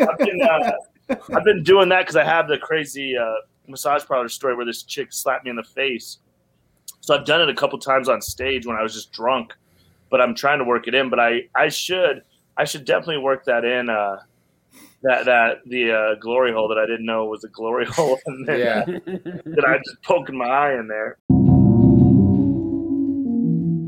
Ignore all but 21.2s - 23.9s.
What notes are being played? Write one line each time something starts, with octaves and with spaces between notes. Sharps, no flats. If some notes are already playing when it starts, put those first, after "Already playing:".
C2
C2
A#2
C2
C2
G2
C#4
E4
E4
C#4
C#4
A#3
E3
E3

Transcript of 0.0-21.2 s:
I've been, uh, I've been doing that because I have the crazy uh, massage parlor story where this chick slapped me in the face. So I've done it a couple times on stage when I was just drunk, but I'm trying to work it in. But I, I should, I should definitely work that in. Uh, that that the uh, glory hole that I didn't know was a glory hole, and then Yeah. that I just poking my eye in there.